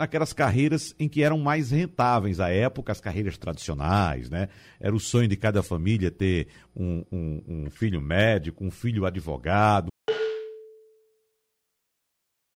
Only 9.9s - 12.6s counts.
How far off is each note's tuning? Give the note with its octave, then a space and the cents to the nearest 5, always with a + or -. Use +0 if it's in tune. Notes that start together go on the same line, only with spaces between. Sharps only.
A4 -5